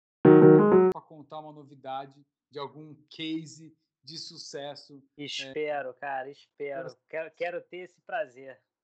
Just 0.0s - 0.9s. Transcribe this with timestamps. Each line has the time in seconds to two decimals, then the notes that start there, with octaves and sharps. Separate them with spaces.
0.25 D#3 F#3
0.41 D#3 F#3
0.58 G#3
0.72 F#3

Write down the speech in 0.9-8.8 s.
para contar uma novidade de algum case de sucesso. Espero, é, cara, espero. Quero, quero ter esse prazer.